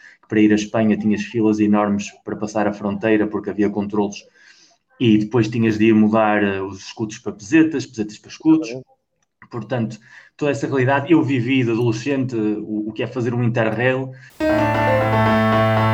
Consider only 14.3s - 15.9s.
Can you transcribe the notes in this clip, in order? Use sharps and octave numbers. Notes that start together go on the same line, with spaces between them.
D#4
A2
D4
A2 D4
C4
A2
A3
A2 A3
A2
A2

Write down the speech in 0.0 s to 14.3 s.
que para ir à Espanha tinhas filas enormes para passar a fronteira porque havia controlos e depois tinhas de ir mudar uh, os escudos para pesetas, pesetas para escudos. Portanto, toda essa realidade, eu vivi de adolescente o, o, que é fazer um Interrail,